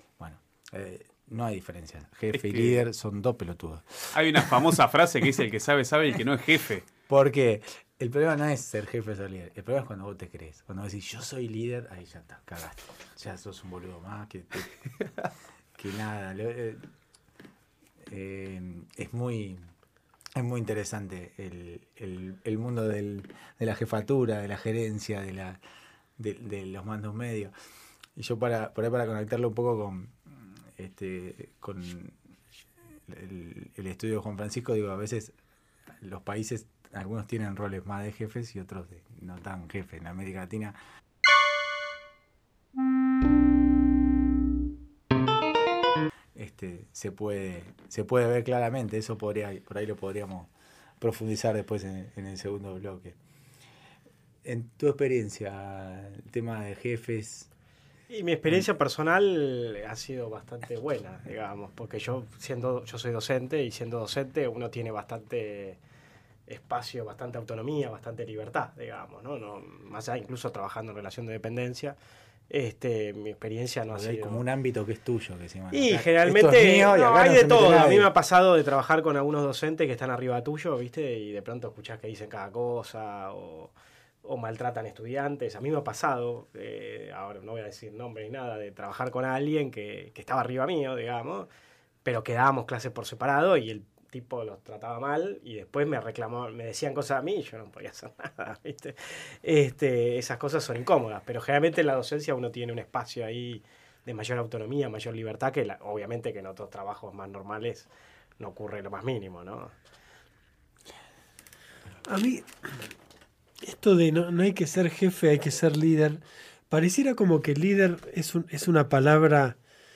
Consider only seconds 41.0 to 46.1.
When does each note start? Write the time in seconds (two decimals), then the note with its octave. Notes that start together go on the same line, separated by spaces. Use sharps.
41.24 D5 C#6 F#6 C7
42.76 C4
43.22 B1 D4
45.11 C3
45.28 A4
45.42 D#4
45.55 A#4
45.67 F4
45.83 B4
45.96 D#3